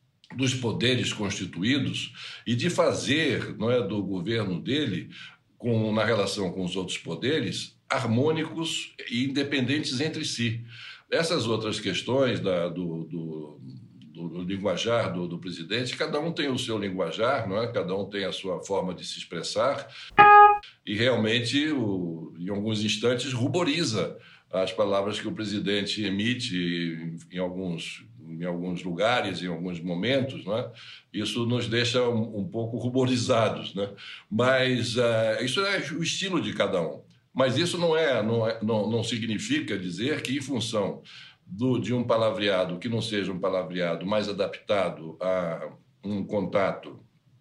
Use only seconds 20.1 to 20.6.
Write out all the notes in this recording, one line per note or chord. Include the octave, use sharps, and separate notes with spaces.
G#4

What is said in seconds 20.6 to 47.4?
e realmente, o, em alguns instantes, ruboriza as palavras que o presidente emite em, alguns em alguns lugares, em alguns momentos, né? isso nos deixa um, um pouco ruborizados. Né? Mas uh, isso é o estilo de cada um. Mas isso não, é, não, é, não, não significa dizer que, em função do, de um palavreado que não seja um palavreado mais adaptado a um contato